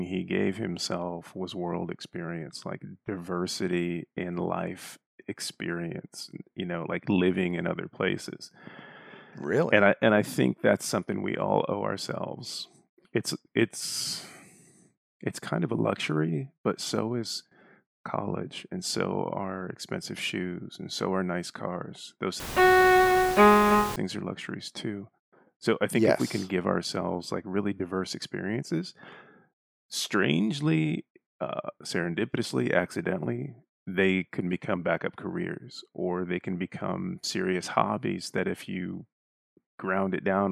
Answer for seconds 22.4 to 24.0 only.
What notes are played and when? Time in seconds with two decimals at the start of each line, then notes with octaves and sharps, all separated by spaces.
22.57 F#4
23.37 G#3